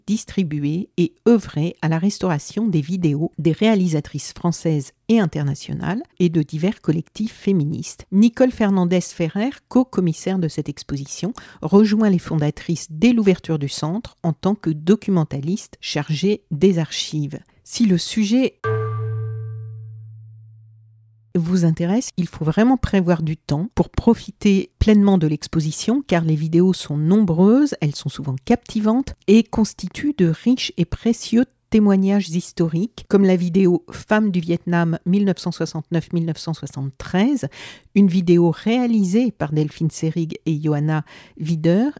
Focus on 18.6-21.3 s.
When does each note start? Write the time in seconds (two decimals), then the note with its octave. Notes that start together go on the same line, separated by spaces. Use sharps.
18.64 A2 A4 D6 G6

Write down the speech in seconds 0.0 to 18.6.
distribuer et œuvrer à la restauration des vidéos des réalisatrices françaises et internationales et de divers collectifs féministes. Nicole Fernandez-Ferrer, co-commissaire de cette exposition, rejoint les fondatrices dès l'ouverture du centre en tant que documentaliste chargée des archives. Si le sujet